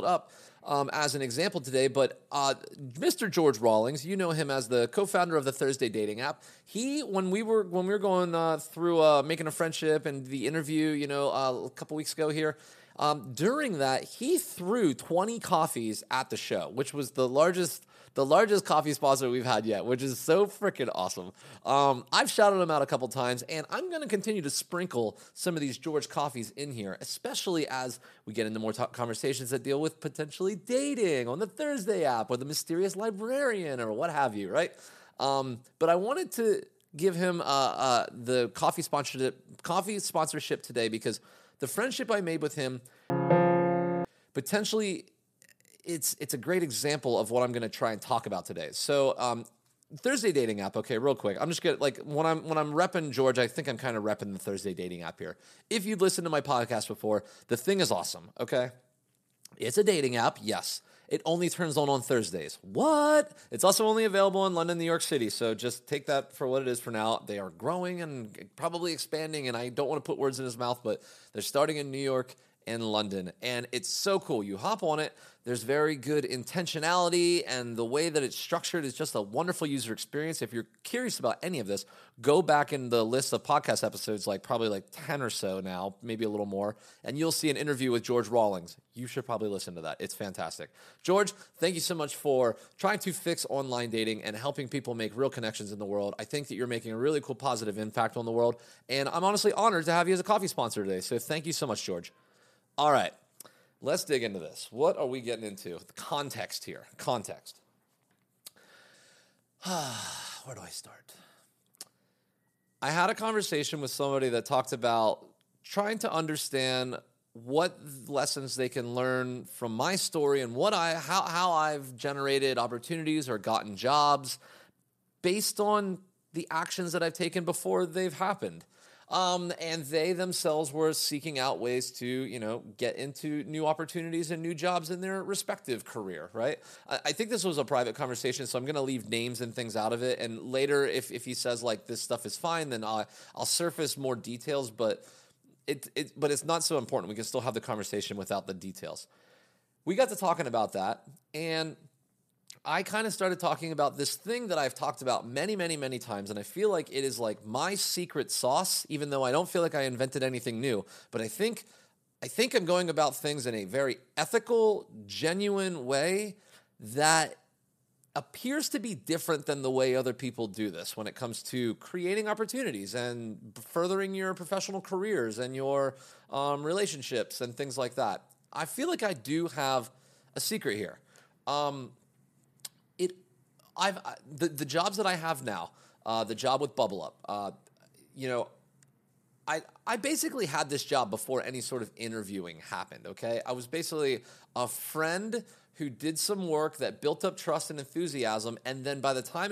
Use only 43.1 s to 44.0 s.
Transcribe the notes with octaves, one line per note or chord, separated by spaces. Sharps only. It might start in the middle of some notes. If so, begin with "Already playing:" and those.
Already playing: C#3 F3
F3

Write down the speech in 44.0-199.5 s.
potentially it's it's a great example of what I'm going to try and talk about today. So um, Thursday dating app. Okay, real quick. I'm just gonna like when I'm when I'm repping George. I think I'm kind of repping the Thursday dating app here. If you've listened to my podcast before, the thing is awesome. Okay, it's a dating app. Yes. It only turns on on Thursdays. What? It's also only available in London, New York City. So just take that for what it is for now. They are growing and probably expanding. And I don't want to put words in his mouth, but they're starting in New York in London. And it's so cool. You hop on it, there's very good intentionality, and the way that it's structured is just a wonderful user experience. If you're curious about any of this, go back in the list of podcast episodes, like probably like 10 or so now, maybe a little more, and you'll see an interview with George Rawlings. You should probably listen to that. It's fantastic. George, thank you so much for trying to fix online dating and helping people make real connections in the world. I think that you're making a really cool positive impact on the world, and I'm honestly honored to have you as a coffee sponsor today. So thank you so much, George. All right, let's dig into this. What are we getting into? The context here. Context. Where do I start? I had a conversation with somebody that talked about trying to understand what lessons they can learn from my story and what I how how I've generated opportunities or gotten jobs based on the actions that I've taken before they've happened. Um, and they themselves were seeking out ways to, you know, get into new opportunities and new jobs in their respective career, right? I, I think this was a private conversation, so I'm going to leave names and things out of it. And later, if, if he says like this stuff is fine, then I'll, I'll surface more details, but it, it, but it's not so important. We can still have the conversation without the details. We got to talking about that, and I kind of started talking about this thing that I've talked about many, many, many times, and I feel like it is like my secret sauce, even though I don't feel like I invented anything new. But I think I think I'm going about things in a very ethical, genuine way that appears to be different than the way other people do this when it comes to creating opportunities and furthering your professional careers and your um, relationships and things like that. I feel like I do have a secret here. Um, I've the the jobs that I have now, uh, the job with Bubble Up, uh, you know, I I basically had this job before any sort of interviewing happened. Okay, I was basically a friend who did some work that built up trust and enthusiasm, and then by the time